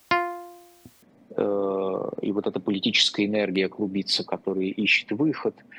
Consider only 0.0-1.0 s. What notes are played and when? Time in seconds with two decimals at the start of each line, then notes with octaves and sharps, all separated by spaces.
0.11 F4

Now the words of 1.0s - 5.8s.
и вот эта политическая энергия клубится, которая ищет выход.